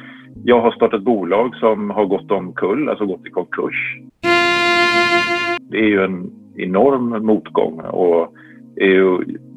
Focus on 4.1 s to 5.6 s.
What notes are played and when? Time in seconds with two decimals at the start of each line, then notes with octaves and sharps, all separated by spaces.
4.26 F4